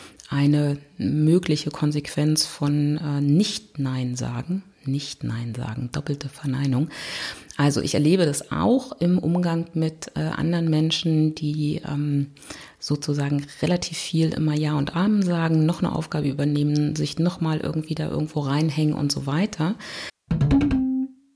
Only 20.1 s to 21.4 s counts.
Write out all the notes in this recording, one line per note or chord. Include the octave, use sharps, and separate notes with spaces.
E3
D3
C#4
D4
C4